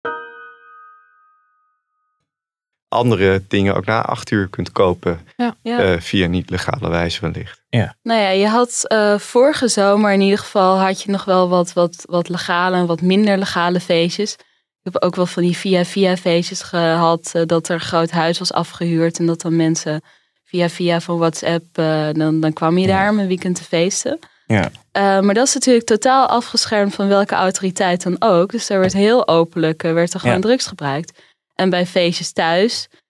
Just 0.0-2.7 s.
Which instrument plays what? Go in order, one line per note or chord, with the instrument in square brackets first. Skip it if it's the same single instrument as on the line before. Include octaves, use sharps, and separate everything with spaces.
[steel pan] A#4 [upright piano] D#6 F#6 G6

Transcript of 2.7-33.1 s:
andere dingen ook na acht uur kunt kopen. Ja. Ja. eh, via niet legale wijze wellicht. Ja. Nou ja, je had eh, vorige zomer in ieder geval had je nog wel wat, wat, wat legale en wat minder legale feestjes. Ik heb ook wel van die via-via feestjes gehad. eh, dat er een groot huis was afgehuurd. En dat dan mensen via-via van WhatsApp. eh, dan, dan kwam je daar om een weekend te feesten. Ja. Eh, maar dat is natuurlijk totaal afgeschermd van welke autoriteit dan ook. Dus er werd heel openlijk werd er gewoon Ja. drugs gebruikt. En bij feestjes thuis,